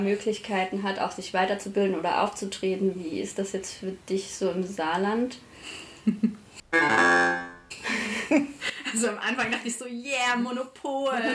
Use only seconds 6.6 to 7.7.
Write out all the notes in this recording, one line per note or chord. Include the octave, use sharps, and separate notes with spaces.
E3
D3
A2
F2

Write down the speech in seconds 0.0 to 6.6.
Möglichkeiten hat, auch sich weiterzubilden oder aufzutreten. Wie ist das jetzt für dich so im Saarland?